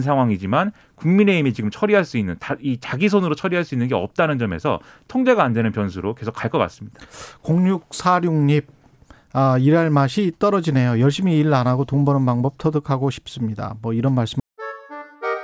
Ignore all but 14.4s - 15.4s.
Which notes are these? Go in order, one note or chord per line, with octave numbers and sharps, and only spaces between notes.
A4 C#5
D4
G4 A#4 D#5 F#5